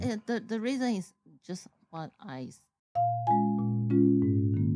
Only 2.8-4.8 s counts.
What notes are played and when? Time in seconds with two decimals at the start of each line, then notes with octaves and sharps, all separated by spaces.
2.95 A#2 F5
3.27 G#3 C#4 F4 G#5
3.59 A#2
3.90 G#3 C#4 F4
4.22 G#2
4.54 D#3 A#3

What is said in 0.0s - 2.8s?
uh, the the reason is just what I